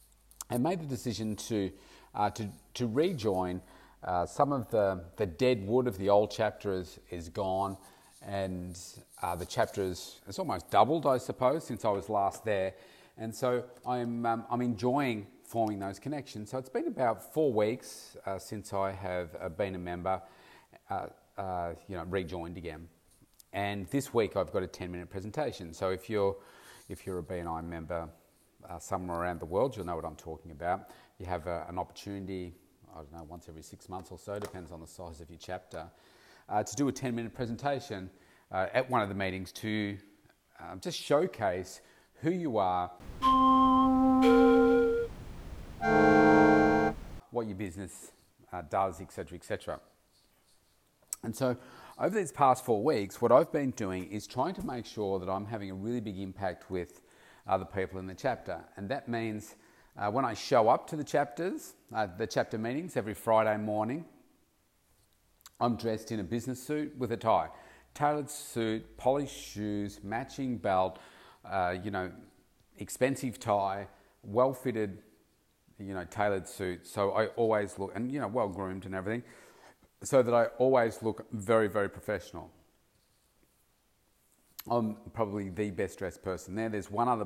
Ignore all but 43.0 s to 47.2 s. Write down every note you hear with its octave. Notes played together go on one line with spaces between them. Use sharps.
C4 C6
A#4
G#2 D#3 A3 F5 G5